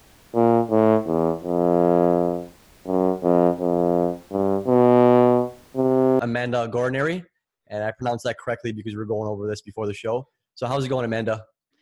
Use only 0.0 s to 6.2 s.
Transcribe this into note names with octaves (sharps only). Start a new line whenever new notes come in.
A#2
A2
E2
F2
F#2
F2
F2
G2
B2
C3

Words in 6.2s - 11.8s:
Amanda Guarniere, and I pronounced that correctly because we were going over this before the show. So how's it going, Amanda?